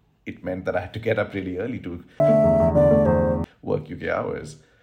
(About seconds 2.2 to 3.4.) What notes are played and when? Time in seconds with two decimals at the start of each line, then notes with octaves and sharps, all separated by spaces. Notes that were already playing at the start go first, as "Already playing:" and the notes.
Already playing: D3 E5
2.28 A3
2.44 E2
2.60 E2
2.75 D3 D5
2.91 A3
3.06 E2 C5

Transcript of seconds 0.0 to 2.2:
it meant that i had to get up really early to